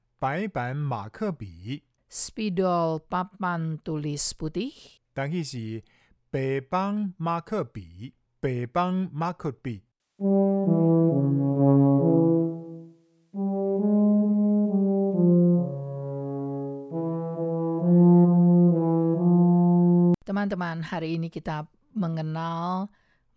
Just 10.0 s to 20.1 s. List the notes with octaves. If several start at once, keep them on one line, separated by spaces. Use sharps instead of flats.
G3
E3
C#3
C#3
E3
G3
G#3
G#3
G3
F3
C#3
E3
E3
F3
F3
E3
F3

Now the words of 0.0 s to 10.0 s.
白板马克笔。spidol papan tulis putih, 但伊是 白板马克笔，白板马克笔。